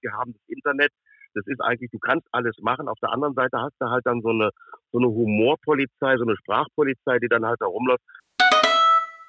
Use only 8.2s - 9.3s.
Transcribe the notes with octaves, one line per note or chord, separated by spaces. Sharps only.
F#5
D#5
E5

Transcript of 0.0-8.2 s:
Wir haben das Internet, das ist eigentlich, du kannst alles machen. Auf der anderen Seite hast du halt dann so eine, so eine Humorpolizei, so eine Sprachpolizei, die dann halt da rumläuft